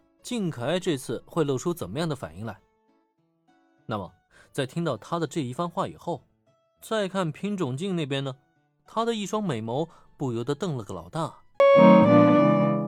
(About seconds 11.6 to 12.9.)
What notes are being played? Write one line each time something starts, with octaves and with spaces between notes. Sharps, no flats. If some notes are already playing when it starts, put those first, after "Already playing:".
Already playing: C#5
D#3 F#3 A3 C4 D#4
A#2 F3 G#3 B3 D4 D5
C#3 E3 G#3